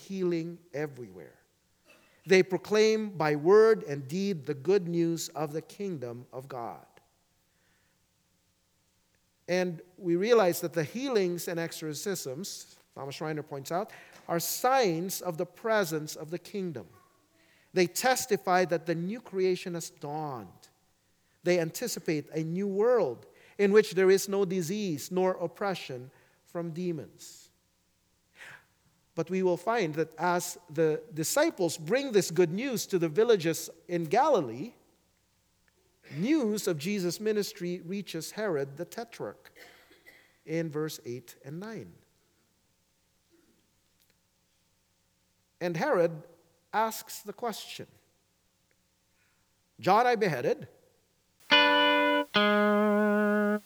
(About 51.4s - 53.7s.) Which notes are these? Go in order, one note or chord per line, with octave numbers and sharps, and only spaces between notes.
D4 B4
G#3